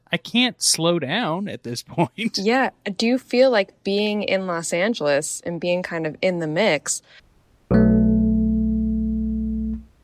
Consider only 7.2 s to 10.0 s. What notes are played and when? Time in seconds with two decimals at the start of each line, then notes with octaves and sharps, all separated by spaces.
7.71 B1 A3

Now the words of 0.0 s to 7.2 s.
I can't slow down at this point. Yeah. Do you feel like being in Los Angeles and being kind of in the mix,